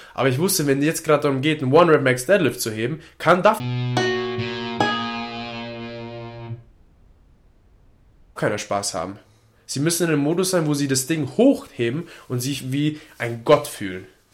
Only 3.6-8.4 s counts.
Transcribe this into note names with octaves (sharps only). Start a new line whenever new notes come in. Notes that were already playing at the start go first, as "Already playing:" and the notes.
Already playing: B2
A#2 F#4
A#2
A#2 G#4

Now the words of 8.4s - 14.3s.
keiner Spaß haben. Sie müssen in einem Modus sein, wo sie das Ding hochheben und sich wie ein Gott fühlen.